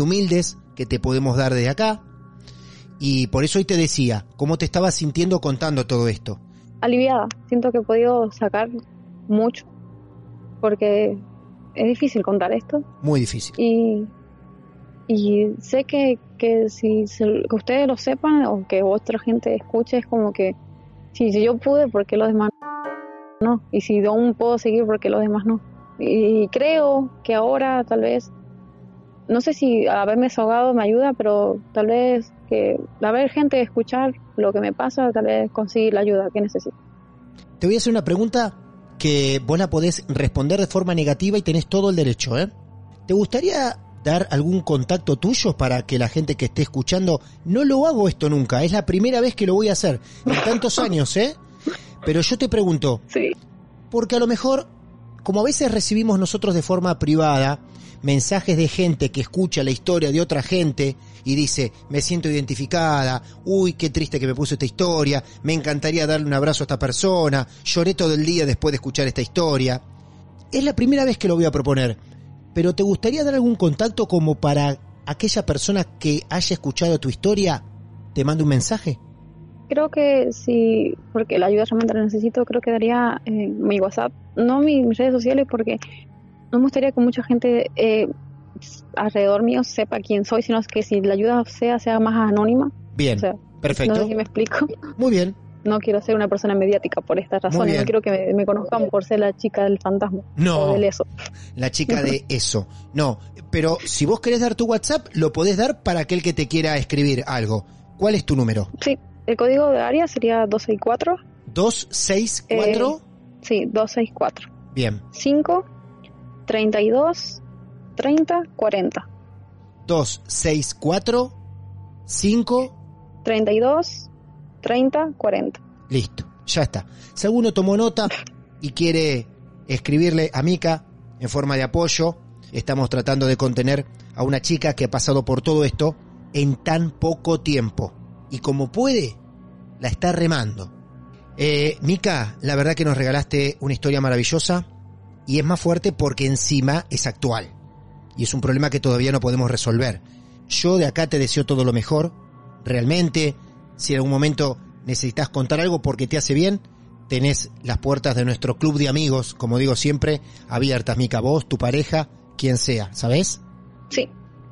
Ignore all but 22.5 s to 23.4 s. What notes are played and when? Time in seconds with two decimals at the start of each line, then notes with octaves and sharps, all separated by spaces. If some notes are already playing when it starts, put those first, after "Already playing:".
Already playing: D#4
22.62 D4
22.84 D#4 G#4 C#5 F5 A5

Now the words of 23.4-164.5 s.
no? Y si aún puedo seguir, ¿por qué los demás no? Y creo que ahora tal vez, no sé si haberme desahogado me ayuda, pero tal vez que haber gente escuchar lo que me pasa, tal vez conseguir la ayuda que necesito. Te voy a hacer una pregunta que vos la podés responder de forma negativa y tenés todo el derecho, ¿eh? ¿Te gustaría dar algún contacto tuyo para que la gente que esté escuchando, no lo hago esto nunca, es la primera vez que lo voy a hacer en tantos años, ¿eh? Pero yo te pregunto, Sí. porque a lo mejor, como a veces recibimos nosotros de forma privada mensajes de gente que escucha la historia de otra gente y dice, me siento identificada, uy, qué triste que me puso esta historia, me encantaría darle un abrazo a esta persona, lloré todo el día después de escuchar esta historia. Es la primera vez que lo voy a proponer, pero ¿te gustaría dar algún contacto como para aquella persona que haya escuchado tu historia te mande un mensaje? Creo que sí, porque la ayuda realmente la necesito, creo que daría eh, mi WhatsApp, no mis redes sociales, porque no me gustaría que mucha gente eh, alrededor mío sepa quién soy, sino que si la ayuda sea, sea más anónima. Bien, O sea, perfecto. No sé si me explico. Muy bien. No quiero ser una persona mediática por esta razón. bien. No quiero que me, me conozcan por ser la chica del fantasma. No. O del eso. La chica de eso. No, pero si vos querés dar tu WhatsApp, lo podés dar para aquel que te quiera escribir algo. ¿Cuál es tu número? Sí, el código de área sería 264. 264. Eh, sí, 264. Bien. 5, 32, 30, 40. 264 5 32, 30, 40. Listo, ya está. Si alguno tomó nota y quiere escribirle a Mica en forma de apoyo, estamos tratando de contener a una chica que ha pasado por todo esto en tan poco tiempo. Y como puede, la está remando. Eh, Mica, la verdad que nos regalaste una historia maravillosa y es más fuerte porque encima es actual. Y es un problema que todavía no podemos resolver. Yo de acá te deseo todo lo mejor. Realmente, si en algún momento necesitas contar algo porque te hace bien, tenés las puertas de nuestro club de amigos, como digo siempre, abiertas, Mica, vos, tu pareja, quien sea, ¿sabes? Sí,